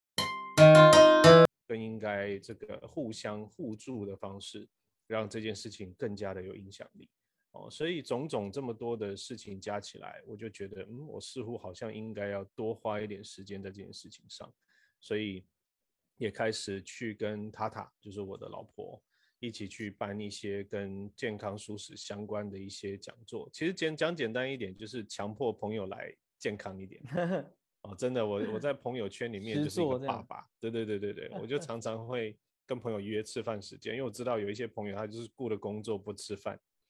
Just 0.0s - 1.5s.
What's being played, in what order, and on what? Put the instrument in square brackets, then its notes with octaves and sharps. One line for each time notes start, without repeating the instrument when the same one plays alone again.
[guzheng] C6
D#3
F4
D#4
E3